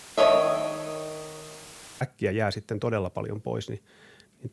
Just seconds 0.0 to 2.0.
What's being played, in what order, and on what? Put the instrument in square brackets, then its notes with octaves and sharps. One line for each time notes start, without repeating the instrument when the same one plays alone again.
[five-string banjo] D#3 D4 C#5 D#5 E5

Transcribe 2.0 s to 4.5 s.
äkkiä jää sitten todella paljon pois, niin, niin